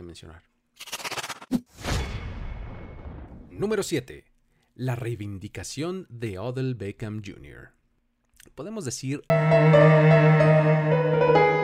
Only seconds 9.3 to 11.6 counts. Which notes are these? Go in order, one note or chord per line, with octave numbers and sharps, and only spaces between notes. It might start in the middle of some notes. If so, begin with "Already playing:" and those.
Already playing: D#3 E5
E5
D5
D#5
E5
D#5
B4
A#4
B4
A#4
G#4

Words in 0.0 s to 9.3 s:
de mencionar. Número 7. La reivindicación de Odell Beckham Jr. Podemos decir